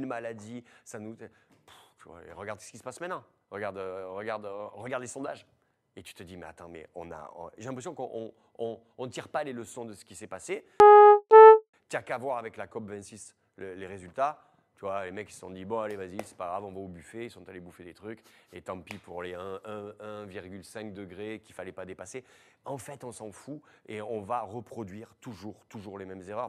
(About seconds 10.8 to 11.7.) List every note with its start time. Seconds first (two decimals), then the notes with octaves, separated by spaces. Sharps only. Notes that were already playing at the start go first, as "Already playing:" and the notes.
Already playing: G#4
11.32 A4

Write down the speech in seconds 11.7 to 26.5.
Tu qu'à voir avec la COP26 le- les résultats. Tu vois, les mecs ils se sont dit, bon, allez, vas-y, c'est pas grave, on va au buffet. Ils sont allés bouffer des trucs. Et tant pis pour les 1, 1, 1,5 degrés qu'il fallait pas dépasser. En fait, on s'en fout et on va reproduire toujours, toujours les mêmes erreurs.